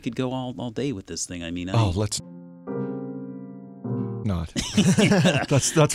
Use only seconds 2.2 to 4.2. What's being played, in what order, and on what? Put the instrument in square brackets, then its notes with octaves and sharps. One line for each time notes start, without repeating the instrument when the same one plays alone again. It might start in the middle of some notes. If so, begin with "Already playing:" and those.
Already playing: [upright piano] F3 C4
C#3 G3 C4 G4 A#4
A#2 G3 A#3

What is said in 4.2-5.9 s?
not. that's that's